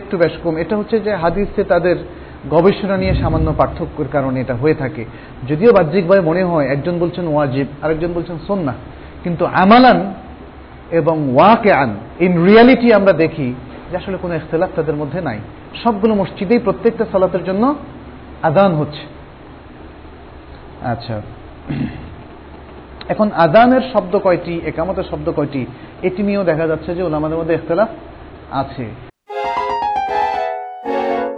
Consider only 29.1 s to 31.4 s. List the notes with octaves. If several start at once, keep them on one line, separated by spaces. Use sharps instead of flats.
G#4 C5 F5
A#5
B5
A#5
G#5
G5
G#4 B4 E5 G5 A5
G#5
G5
F#5
A#3 C#4 F#4 A4 C#5 G#5
G5
F5
B4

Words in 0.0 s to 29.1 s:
একটু বেশ কম, এটা হচ্ছে যে হাদিসে তাদের গবেষণা নিয়ে সামান্য পার্থক্যের কারণে এটা হয়ে থাকে। যদিও বাহ্যিকভাবে মনে হয় একজন বলছেন ওয়াজিব, আরেকজন বলছেন সন্না কিন্তু আমালান এবং ওয়াকে আন ইন রিয়ালিটি আমরা দেখি যে আসলে কোনো ইখতলাফ তাদের মধ্যে নাই। সবগুলো মসজিদেই প্রত্যেকটা সালাতের জন্য আদান হচ্ছে। আচ্ছা। এখন আদানের শব্দ কয়টি একামতের শব্দ কয়টি, এটি নিয়েও দেখা যাচ্ছে যে ওলামাদের মধ্যে ইখতলাফ আছে।